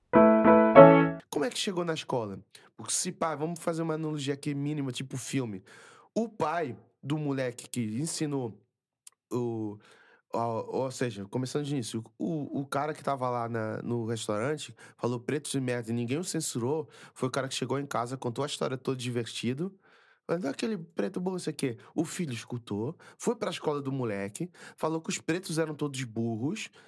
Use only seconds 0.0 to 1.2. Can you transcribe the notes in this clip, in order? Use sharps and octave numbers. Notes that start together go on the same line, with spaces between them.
A3 E4 B4
A3 E4 B4
E3 C#4 A4 C#5 E5